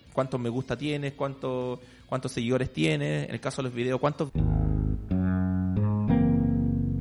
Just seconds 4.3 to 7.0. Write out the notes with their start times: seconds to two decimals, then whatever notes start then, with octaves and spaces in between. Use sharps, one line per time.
4.35 G#1 D#2
5.11 F#2
5.76 G#2
6.08 F#1 E3 A#3 C4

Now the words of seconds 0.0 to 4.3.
cuántos me gusta tienes, cuánto, cuántos seguidores tienes, en el caso de los videos, cuántos